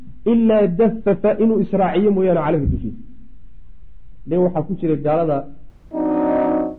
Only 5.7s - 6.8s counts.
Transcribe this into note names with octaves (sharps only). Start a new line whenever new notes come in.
F#3 C4 D4 D#4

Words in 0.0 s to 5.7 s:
ilaa dafafa inuu israaciyo mooyaane caleyhi dushiisa nin waxaa ku jira gaalada